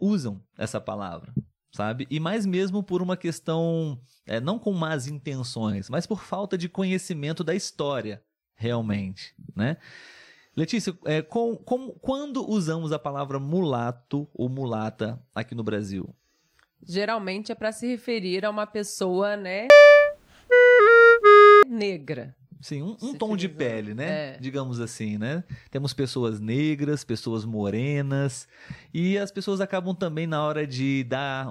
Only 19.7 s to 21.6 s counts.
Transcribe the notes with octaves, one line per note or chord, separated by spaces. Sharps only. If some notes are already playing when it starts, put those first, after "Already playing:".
Already playing: D5
B4
G#4
A#4
G#4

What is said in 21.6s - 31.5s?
negra. Sim, um, um tom de pele, né? É. Digamos assim, né? Temos pessoas negras, pessoas morenas, e as pessoas acabam também, na hora de dar